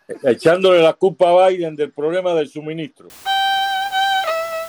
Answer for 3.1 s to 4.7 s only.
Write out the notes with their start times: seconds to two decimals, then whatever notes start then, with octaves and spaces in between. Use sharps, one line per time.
3.26 G5
3.93 G5
4.26 E5